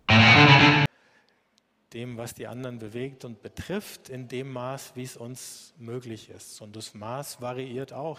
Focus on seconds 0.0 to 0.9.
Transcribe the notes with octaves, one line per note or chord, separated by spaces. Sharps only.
A2
A#2
B2
D3
C#3
D3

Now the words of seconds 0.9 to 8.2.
dem, was die anderen bewegt und betrifft, in dem Maß, wie es uns möglich ist. Und das Maß variiert auch.